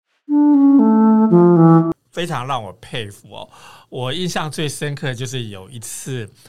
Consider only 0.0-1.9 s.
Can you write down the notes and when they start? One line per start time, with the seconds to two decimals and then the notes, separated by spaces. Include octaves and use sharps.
0.29 D4
0.54 C#4
0.79 A3
1.30 F3
1.56 E3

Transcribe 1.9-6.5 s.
非常让我佩服哦！我印象最深刻的就是有一次，